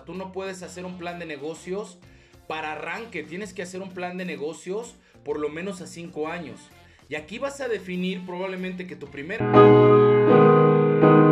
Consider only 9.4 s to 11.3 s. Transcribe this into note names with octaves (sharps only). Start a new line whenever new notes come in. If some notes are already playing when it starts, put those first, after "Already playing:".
Already playing: B2 G#3 D#4
B2 G#3 D#4 G#4
D#3 G#3 B3 D#4
D#3 G#3 B3 D#4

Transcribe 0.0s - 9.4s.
tú no puedes hacer un plan de negocios para arranque, tienes que hacer un plan de negocios por lo menos a 5 años. Y aquí vas a definir probablemente que tu primer